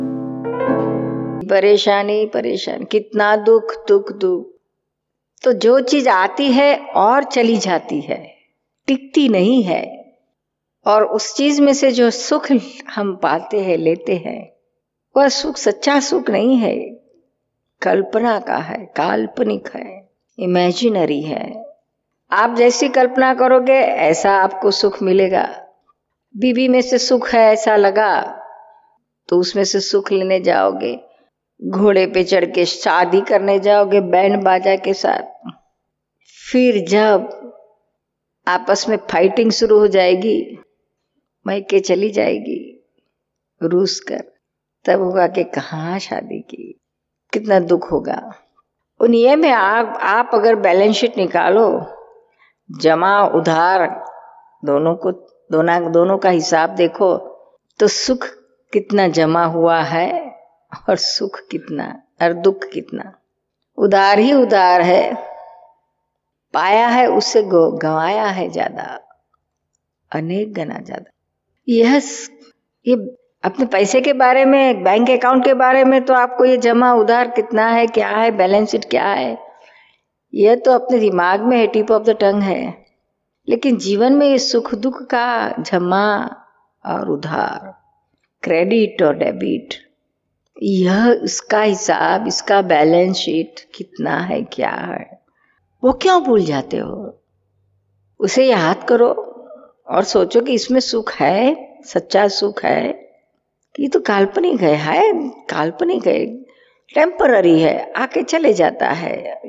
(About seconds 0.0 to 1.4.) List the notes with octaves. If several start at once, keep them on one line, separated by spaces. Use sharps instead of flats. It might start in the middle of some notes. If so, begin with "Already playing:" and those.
Already playing: C3 E3 A3 C4 C#5
A#4
B4
C5
C#2 C3 E3 A3 C#5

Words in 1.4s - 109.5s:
परेशानी परेशानी, कितना दुख दुख दुख। तो जो चीज़ आती है और चली जाती है, टिकती नहीं है, और उस चीज़ में से जो सुख हम पाते हैं, लेते हैं, वह सुख सच्चा सुख नहीं है। कल्पना का है, काल्पनिक है इमेजिनरी है। आप जैसी कल्पना करोगे, ऐसा आपको सुख मिलेगा। बीवी में से सुख है ऐसा लगा तो उसमें से सुख लेने जाओगे। घोड़े पे चढ़ के शादी करने जाओगे, बैंड बाजा के साथ। फिर जब आपस में फाइटिंग शुरू हो जाएगी, मैके चली जाएगी, रूस कर। तब होगा कि कहाँ शादी की? कितना दुख होगा। उन ये में आप आप अगर बैलेंस शीट निकालो जमा, उधार, दोनों को, दोनों दोनों का हिसाब देखो तो सुख कितना जमा हुआ है और सुख कितना, और दुख कितना। उधार ही उधार है। पाया है उससे गंवाया है ज़्यादा, अनेक गना ज़्यादा। यह ये अपने पैसे के बारे में बैंक अकाउंट के बारे में तो आपको ये जमा, उधार कितना है, क्या है बैलेंस शीट क्या है यह तो अपने दिमाग में है, टिप ऑफ़ द टंग है। लेकिन जीवन में ये सुख दुख का जमा और उधार, क्रेडिट और डेबिट, यह इसका हिसाब, इसका बैलेंस शीट कितना है, क्या है, वो क्यों भूल जाते हो? उसे याद करो और सोचो कि इसमें सुख है, सच्चा सुख है। ये तो काल्पनिक है काल्पनिक है। टेम्पररी है आके चले जाता है।